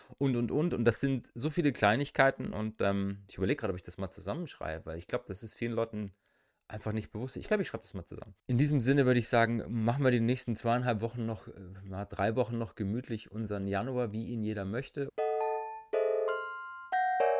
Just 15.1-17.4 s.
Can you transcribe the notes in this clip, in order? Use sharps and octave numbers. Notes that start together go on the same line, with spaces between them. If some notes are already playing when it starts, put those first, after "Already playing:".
A4 D#5 F#5
A5
G#4 A4 C5 D#5 E5
C6 F6
F5 F#5 G6 A#6
A#4 C#5 D5 E5 G#5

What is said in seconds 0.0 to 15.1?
und, und, und. Und das sind so viele Kleinigkeiten und ähm, ich überlege gerade, ob ich das mal zusammenschreibe, weil ich glaube, das ist vielen Leuten einfach nicht bewusst. Ich glaube, ich schreibe das mal zusammen. In diesem Sinne würde ich sagen, machen wir die nächsten zweieinhalb Wochen noch, äh, drei Wochen noch gemütlich unseren Januar, wie ihn jeder möchte.